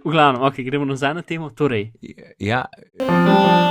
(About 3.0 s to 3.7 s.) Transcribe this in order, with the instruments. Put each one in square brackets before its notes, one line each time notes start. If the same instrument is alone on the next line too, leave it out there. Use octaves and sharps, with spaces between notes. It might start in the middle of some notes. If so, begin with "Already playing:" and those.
Already playing: [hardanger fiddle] C4
[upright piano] F3
[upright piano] G3 [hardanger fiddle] D4
[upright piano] F3